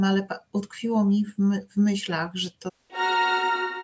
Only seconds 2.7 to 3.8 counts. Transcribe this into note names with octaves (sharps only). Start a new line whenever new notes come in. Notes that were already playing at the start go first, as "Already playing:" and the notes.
F#4 A#5 F6 A#6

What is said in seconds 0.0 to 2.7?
ale pa- utkwiło mi w, w myślach, że to